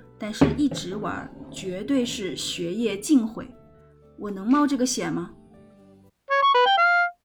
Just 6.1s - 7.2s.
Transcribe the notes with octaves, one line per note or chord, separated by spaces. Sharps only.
C#5
C#6
B4
G5
F5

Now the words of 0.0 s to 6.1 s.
但是一直玩绝对是学业尽毁，我能冒这个险吗？